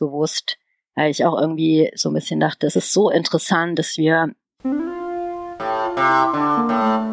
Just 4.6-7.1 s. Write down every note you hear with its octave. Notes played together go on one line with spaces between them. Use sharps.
C4
D4
E4
F4
A2 G4
F4
C3
E4
D3 D4
A#3
A2
A3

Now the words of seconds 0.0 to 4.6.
bewusst weil ich auch irgendwie so ein bisschen dachte, es ist so interessant, dass wir